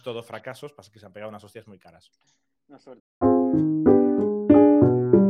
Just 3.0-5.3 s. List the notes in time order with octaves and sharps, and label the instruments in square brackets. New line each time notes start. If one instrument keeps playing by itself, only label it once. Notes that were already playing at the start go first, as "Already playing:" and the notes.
[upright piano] C4 F4 G#4
D#3
B3 D4 G4
G#3
D4 G#4
B2
G3